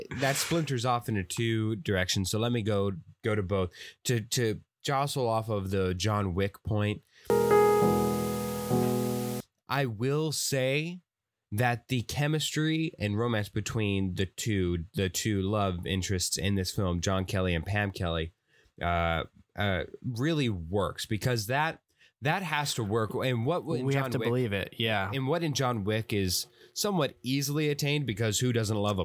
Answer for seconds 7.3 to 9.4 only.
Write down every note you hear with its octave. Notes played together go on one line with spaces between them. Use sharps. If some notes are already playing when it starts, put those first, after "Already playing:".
Already playing: E2 B2 G#3 B3 G#4 A#4
G#4
E2 B2 G#3 B3
B2 G#3 B3